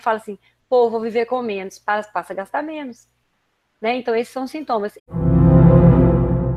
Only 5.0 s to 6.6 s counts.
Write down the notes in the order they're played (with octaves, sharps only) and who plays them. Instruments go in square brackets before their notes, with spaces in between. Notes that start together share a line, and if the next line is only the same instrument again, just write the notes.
[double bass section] F#1 B1 C3 E3 F3 C4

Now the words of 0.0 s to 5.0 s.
fala assim, pô, vou viver com menos, passa, passa a gastar menos. Né? Então, esses são sintomas.